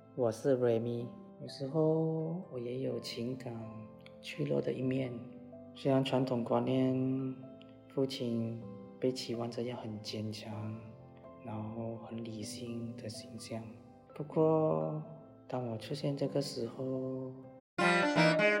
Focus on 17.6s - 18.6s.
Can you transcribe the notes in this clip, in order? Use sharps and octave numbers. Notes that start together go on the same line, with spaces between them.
F3 G3 F4
D4
E3 A#3 D#4
G#3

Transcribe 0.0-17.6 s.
我是 Remy，有时候我也有情感脆弱的一面。虽然传统观念，父亲被期望着要很坚强，然后很理性的形象，不过。当我出现这个时候